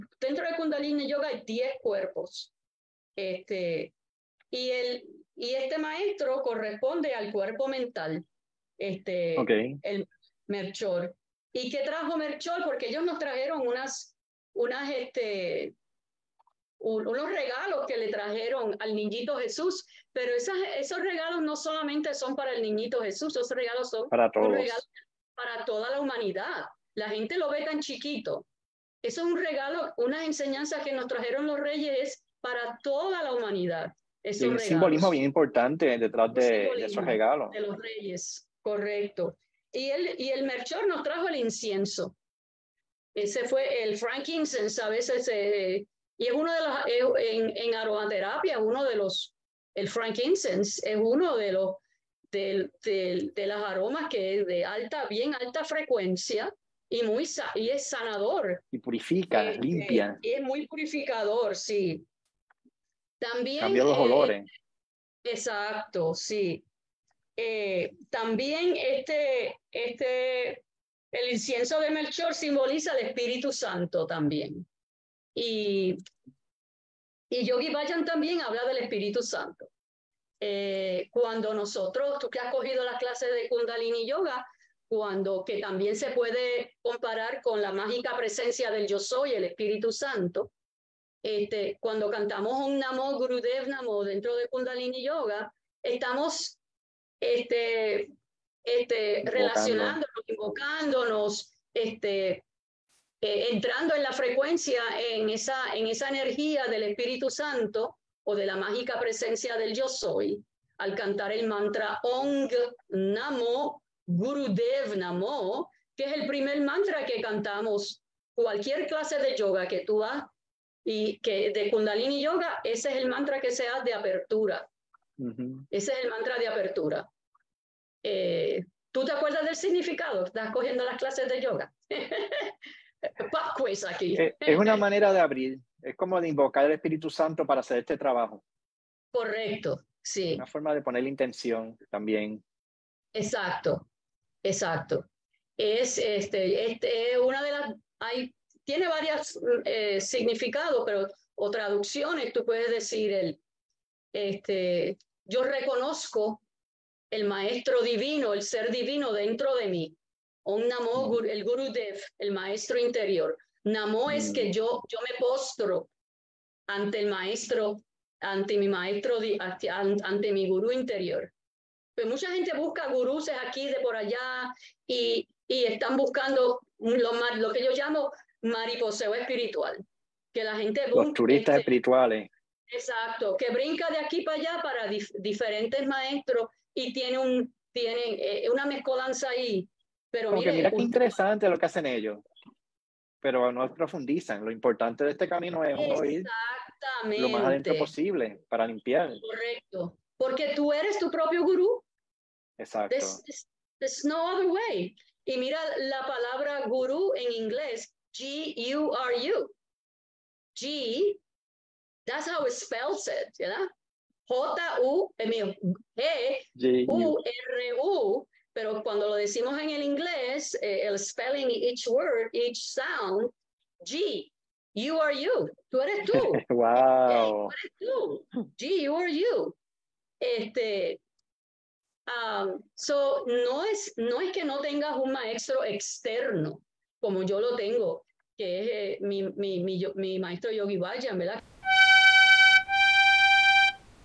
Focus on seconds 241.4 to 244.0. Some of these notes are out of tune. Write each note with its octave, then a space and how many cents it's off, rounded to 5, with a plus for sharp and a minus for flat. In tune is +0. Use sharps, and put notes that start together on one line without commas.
G5 -45
G5 -5